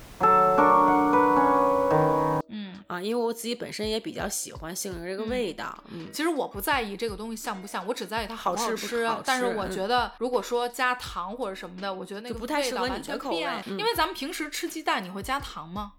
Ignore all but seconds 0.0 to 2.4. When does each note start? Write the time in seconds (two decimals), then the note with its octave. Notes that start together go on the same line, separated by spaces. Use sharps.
0.20 F#3 A4
0.58 D4 A#4 C#6
0.88 F#5
1.13 B4
1.36 C#4
1.90 D#3